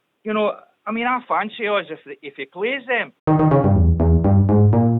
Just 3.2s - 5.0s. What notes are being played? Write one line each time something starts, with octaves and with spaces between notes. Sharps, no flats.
D#3
D#3
C#3
G2
E2
E2
G2
G#2
A#2